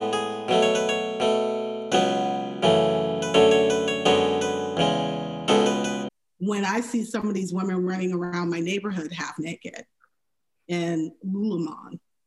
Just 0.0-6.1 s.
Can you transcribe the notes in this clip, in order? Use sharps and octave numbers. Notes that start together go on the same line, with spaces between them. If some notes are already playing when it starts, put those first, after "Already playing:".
Already playing: A2 G#3 B3
G#4
B2 F#3 A3
C#5
B4
C#5
B2 A3
C#2 B2 F#3 B3 B4
F#2 C#3 E3 A3
B4
F#2 D3 A3 C#5
C#5
B4
C#5
F#2 D3 G#3 B3 C#5
B4
E2 C#3 G#3
C#2 B2 G#3 B3 A4
B4
B4